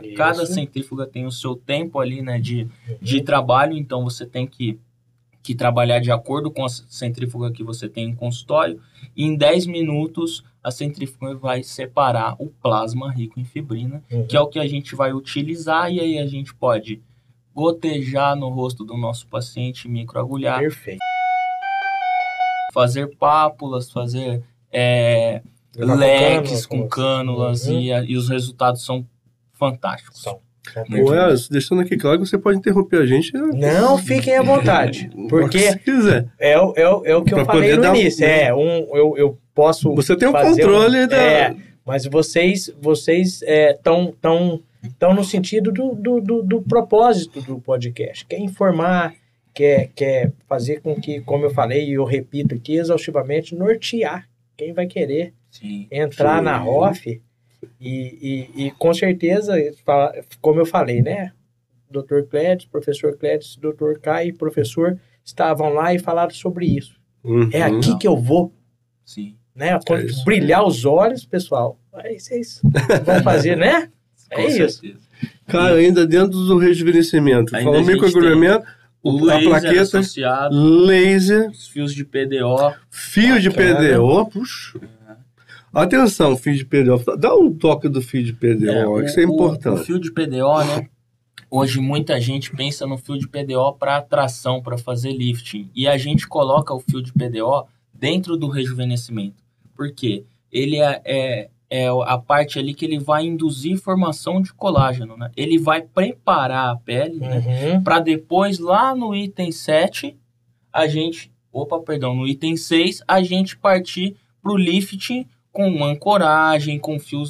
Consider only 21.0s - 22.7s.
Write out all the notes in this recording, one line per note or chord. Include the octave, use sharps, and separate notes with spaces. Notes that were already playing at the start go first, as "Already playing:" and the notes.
Already playing: F#5
G5
G5
F#5
F#5
F#5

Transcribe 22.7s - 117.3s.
fazer pápulas, fazer é, leques com cânulas, uhum. e, e os resultados são fantásticos. São. Ué, deixando aqui claro que você pode interromper a gente. Né? Não, fiquem à vontade. Porque é, é, é, é o que pra eu falei no início. É, um, eu, eu posso. Você tem o um controle um, da. É, mas vocês vocês estão é, tão, tão no sentido do, do, do, do, propósito do podcast. Quer informar, quer, quer fazer com que, como eu falei e eu repito aqui exaustivamente, nortear quem vai querer Sim. entrar Sim. na ROF e, e, e, com certeza, como eu falei, né? Dr. Clédes, professor Clédes, Dr. Kai, professor, estavam lá e falaram sobre isso. Uhum. É aqui que eu vou. Sim. Né? Quando é brilhar os olhos, pessoal. Aí vocês vão fazer, né? é isso. Cara, ainda dentro do rejuvenescimento, falou microagulhamento, o a plaqueta, associado, laser, os fios de PDO, fio de PDO, puxa. Atenção, fio de PDO. Dá um toque do fio de PDO, é, o, isso é importante. O, o fio de PDO, né? Hoje muita gente pensa no fio de PDO para tração, para fazer lifting. E a gente coloca o fio de PDO dentro do rejuvenescimento. Por quê? Ele é, é, é a parte ali que ele vai induzir formação de colágeno, né? Ele vai preparar a pele, né? uhum. né? Para depois, lá no item 7, a gente... Opa, perdão, no item 6, a gente partir para o lifting com ancoragem, com fios